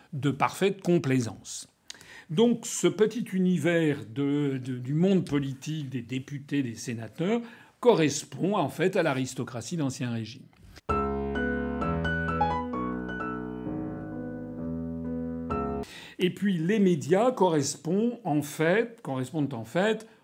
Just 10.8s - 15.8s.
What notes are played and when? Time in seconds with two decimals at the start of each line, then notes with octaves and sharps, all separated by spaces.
10.89 C#2 E6
11.35 B3 F#6
11.81 E2 E6
12.05 F#6
12.28 B3 E6
12.41 G#5
12.50 B5
12.73 B1 C#6
13.09 F#6
13.20 B1 E6
13.66 G#1
14.12 B3
14.58 E2
15.04 B3
15.50 C#2 E6